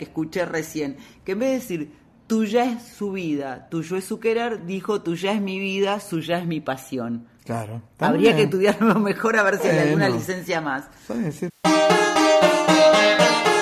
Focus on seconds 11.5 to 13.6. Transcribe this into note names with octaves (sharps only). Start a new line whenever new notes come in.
D#4 G4
F4 G#4
D#4 G4
D4 F4
C4 D#4
G#3 C4
A#3 D4
F4 G#4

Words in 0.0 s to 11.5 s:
que escuché recién, que en vez de decir tuya es su vida, tuyo es su querer, dijo tuya es mi vida, suya es mi pasión. Claro. Habría que estudiarlo mejor a ver si hay Bueno. alguna licencia más. Se